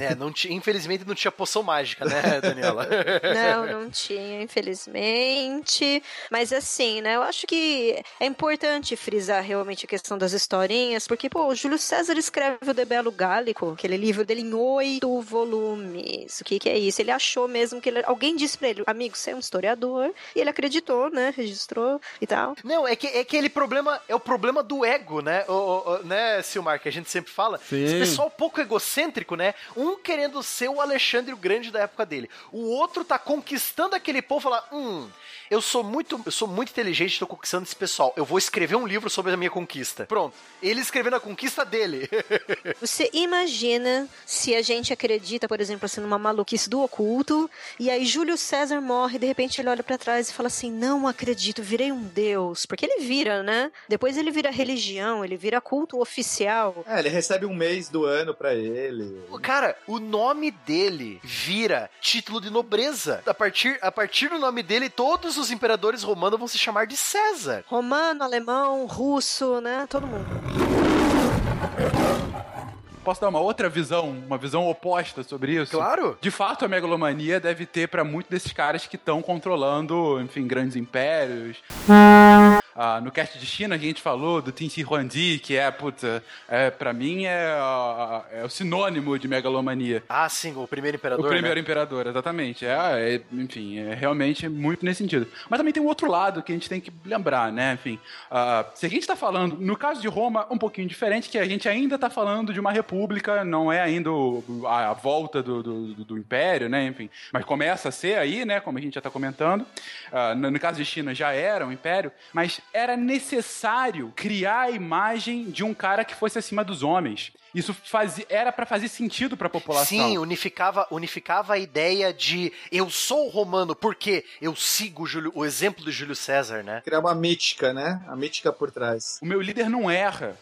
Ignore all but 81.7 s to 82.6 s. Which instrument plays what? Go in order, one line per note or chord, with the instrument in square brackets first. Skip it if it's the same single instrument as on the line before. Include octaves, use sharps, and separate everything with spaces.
[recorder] G#3